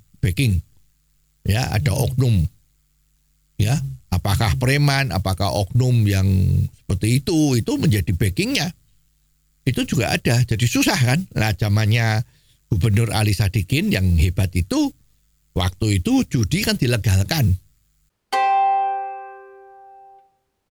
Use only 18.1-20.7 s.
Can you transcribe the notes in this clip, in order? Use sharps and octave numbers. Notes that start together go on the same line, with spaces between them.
G4 C5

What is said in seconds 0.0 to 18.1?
backing Ya, ada oknum. Ya, apakah preman, apakah oknum yang seperti itu, itu menjadi backingnya. Itu juga ada. Jadi susah kan? Nah, zamannya Gubernur Ali Sadikin yang hebat itu, waktu itu judi kan dilegalkan.